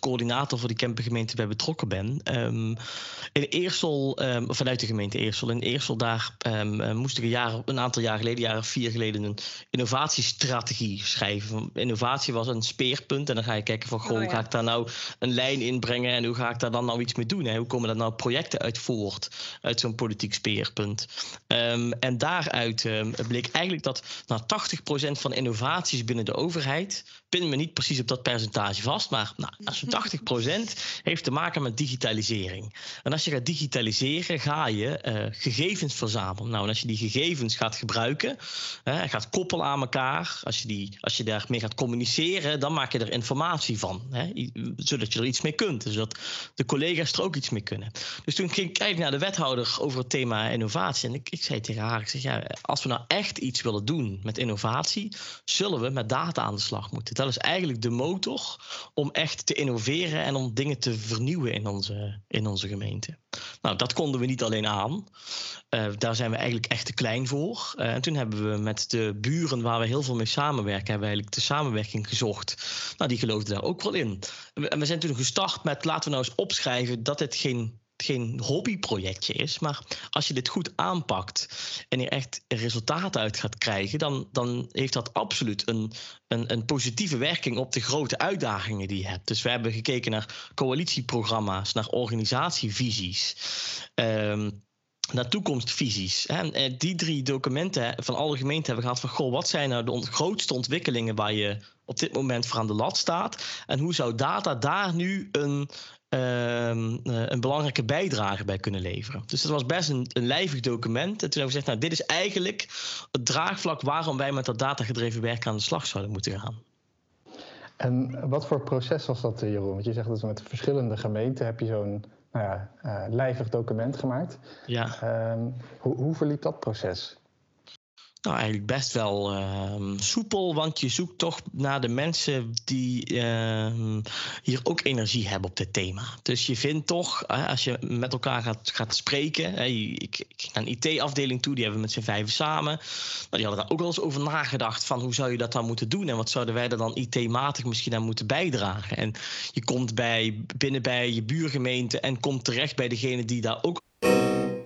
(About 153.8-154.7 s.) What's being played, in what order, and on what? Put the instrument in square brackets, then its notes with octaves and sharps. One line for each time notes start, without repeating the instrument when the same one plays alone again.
[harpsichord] C2 B2 C4 A#5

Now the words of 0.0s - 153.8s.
coördinator voor die campergemeente bij betrokken ben. Um, in Eersel, vanuit de gemeente Eersel, in Eersel daar moest ik een, jaar, een aantal jaar geleden, jaren vier geleden, een innovatiestrategie schrijven. Innovatie was een speerpunt en dan ga je kijken van, goh, oh, hoe ga ik daar nou een lijn inbrengen en hoe ga ik daar dan nou iets mee doen? Hè? Hoe komen daar nou projecten uit voort, uit zo'n politiek speerpunt? Um, en daaruit um, bleek eigenlijk dat nou, 80% van innovaties binnen de overheid, pin me niet precies op dat percentage vast, maar nou, als 80% heeft te maken met digitalisering. En als je gaat digitaliseren, ga je uh, gegevens verzamelen. Nou, en als je die gegevens gaat gebruiken, uh, gaat koppelen aan elkaar, als je, die, als je daarmee gaat communiceren, dan maak je er informatie van, hè, zodat je er iets mee kunt, zodat de collega's er ook iets mee kunnen. Dus toen ging ik kijken naar de wethouder over het thema innovatie en ik, ik zei tegen haar, ik zeg ja, als we nou echt iets willen doen met innovatie, zullen we met data aan de slag moeten. Dat is eigenlijk de motor om echt te innoveren en om dingen te vernieuwen in onze, in onze gemeente. Nou, dat konden we niet alleen aan. Uh, daar zijn we eigenlijk echt te klein voor. Uh, en toen hebben we met de buren waar we heel veel mee samenwerken, hebben we eigenlijk de samenwerking gezocht. Nou, die geloofden daar ook wel in. En we zijn toen gestart met laten we nou eens opschrijven dat het geen geen hobbyprojectje is. Maar als je dit goed aanpakt en er echt resultaten uit gaat krijgen, dan, dan heeft dat absoluut een, een, een positieve werking op de grote uitdagingen die je hebt. Dus we hebben gekeken naar coalitieprogramma's, naar organisatievisies. Um, naar toekomstvisies. En eh, die drie documenten van alle gemeenten hebben gehad van... Goh, wat zijn nou de grootste ontwikkelingen waar je op dit moment voor aan de lat staat? En hoe zou data daar nu een, Ehm, eh, een belangrijke bijdrage bij kunnen leveren. Dus dat was best een, een lijvig document. En toen hebben we gezegd, nou, dit is eigenlijk het draagvlak waarom wij met dat datagedreven werk aan de slag zouden moeten gaan. En wat voor proces was dat, eh, Jeroen? Want je zegt dat met verschillende gemeenten heb je zo'n nou ja, uh, lijvig document gemaakt. Ja. Ehm, hoe, hoe verliep dat proces? Nou, eigenlijk best wel uh, soepel, want je zoekt toch naar de mensen die uh, hier ook energie hebben op dit thema. Dus je vindt toch, als je met elkaar gaat, gaat spreken. Ik, ik ging naar een IT-afdeling toe, die hebben we met z'n vijven samen. Die hadden daar ook wel eens over nagedacht van hoe zou je dat dan moeten doen en wat zouden wij er dan IT-matig misschien aan moeten bijdragen. En je komt bij, binnen bij je buurgemeente en komt terecht bij degene die daar ook